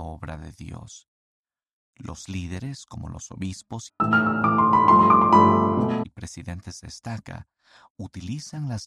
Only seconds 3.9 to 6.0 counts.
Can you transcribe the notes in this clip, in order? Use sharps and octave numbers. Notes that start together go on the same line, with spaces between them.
A2 E3 A3 E6
F6
E6
A2 E3 A3 D6
C6
B5
G2 F3 A3 C6
C6
D6
C6
G2 F3 A3 B5
B2 A3